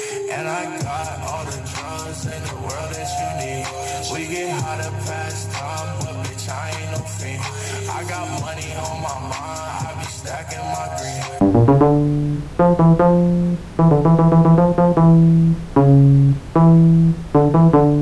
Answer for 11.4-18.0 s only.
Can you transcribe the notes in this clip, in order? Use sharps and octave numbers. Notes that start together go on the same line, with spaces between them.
G2
A#2
C#3
D3
F3
E3
F3
E3
D3
E3
E3
E3
E3
F3
F3
E3
C#3
E3
D3
E3
D3